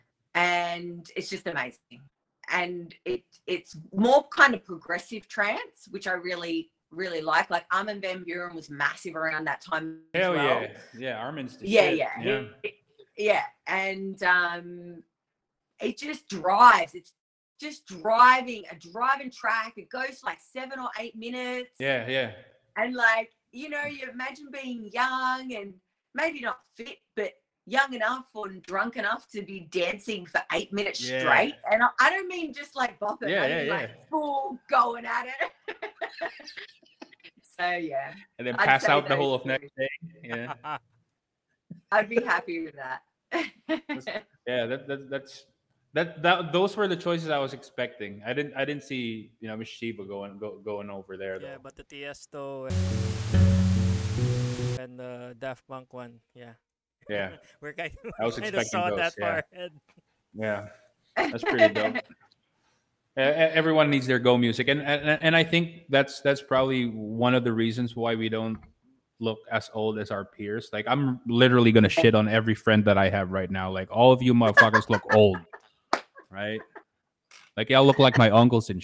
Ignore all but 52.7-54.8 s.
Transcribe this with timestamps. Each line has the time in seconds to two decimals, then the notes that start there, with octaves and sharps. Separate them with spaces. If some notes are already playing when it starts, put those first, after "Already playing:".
Already playing: F#2 F#3
52.91 A2
53.33 F#2 A2 F#3
53.76 A2
54.18 B2
54.59 B2